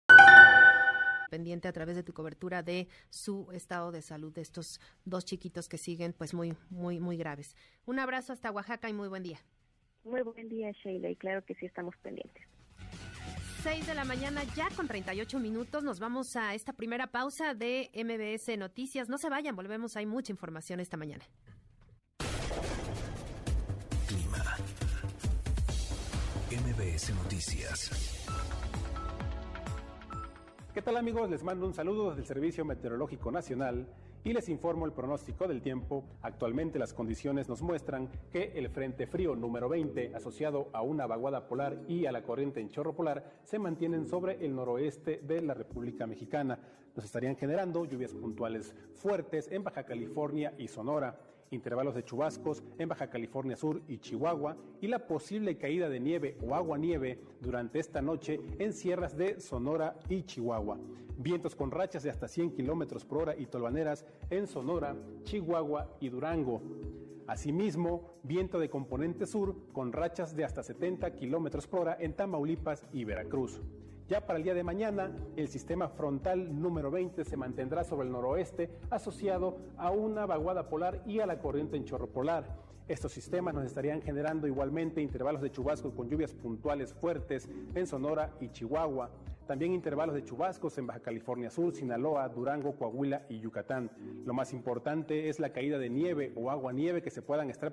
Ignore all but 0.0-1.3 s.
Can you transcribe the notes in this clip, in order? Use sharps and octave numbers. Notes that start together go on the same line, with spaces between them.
F#6
G5
A6
F#6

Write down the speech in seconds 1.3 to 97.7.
pendiente a través de tu cobertura de su estado de salud de estos dos chiquitos que siguen pues muy, muy, muy graves. Un abrazo hasta Oaxaca y muy buen día. Muy buen día, Sheila, y claro que sí estamos pendientes. 6 de la mañana, ya con 38 minutos. Nos vamos a esta primera pausa de MBS Noticias. No se vayan, volvemos. Hay mucha información esta mañana. MBS Noticias. ¿Qué tal amigos? Les mando un saludo desde el Servicio Meteorológico Nacional y les informo el pronóstico del tiempo. Actualmente las condiciones nos muestran que el Frente Frío número 20, asociado a una vaguada polar y a la corriente en chorro polar, se mantienen sobre el noroeste de la República Mexicana. Nos estarían generando lluvias puntuales fuertes en Baja California y Sonora intervalos de chubascos en Baja California Sur y Chihuahua y la posible caída de nieve o agua nieve durante esta noche en sierras de Sonora y Chihuahua. Vientos con rachas de hasta 100 kilómetros por hora y tolvaneras en Sonora, Chihuahua y Durango. Asimismo, viento de componente sur con rachas de hasta 70 kilómetros por hora en Tamaulipas y Veracruz. Ya para el día de mañana, el sistema frontal número 20 se mantendrá sobre el noroeste asociado a una vaguada polar y a la corriente en chorro polar. Estos sistemas nos estarían generando igualmente intervalos de chubascos con lluvias puntuales fuertes en Sonora y Chihuahua. También intervalos de chubascos en Baja California Sur, Sinaloa, Durango, Coahuila y Yucatán. Lo más importante es la caída de nieve o agua nieve que se puedan estar